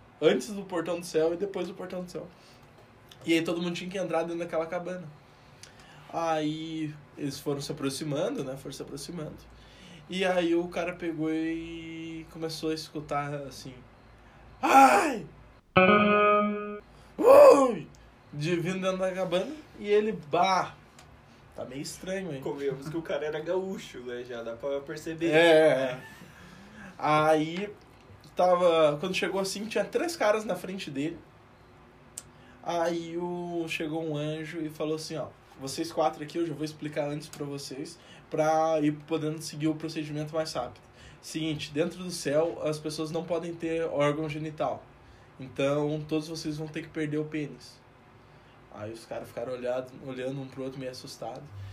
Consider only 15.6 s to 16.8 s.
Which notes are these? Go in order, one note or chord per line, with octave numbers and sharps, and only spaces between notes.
F#3
G#3
G#3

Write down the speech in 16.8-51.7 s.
Ui! De vindo dentro da cabana. E ele, bah! Tá meio estranho, hein? Comemos que o cara era gaúcho, né? Já dá pra perceber. É. Aí tava. Quando chegou assim, tinha três caras na frente dele. Aí o, chegou um anjo e falou assim, ó. Vocês quatro aqui, eu já vou explicar antes pra vocês, pra ir podendo seguir o procedimento mais rápido. Seguinte, dentro do céu, as pessoas não podem ter órgão genital. Então, todos vocês vão ter que perder o pênis. Aí os caras ficaram olhado, olhando um pro outro meio assustado.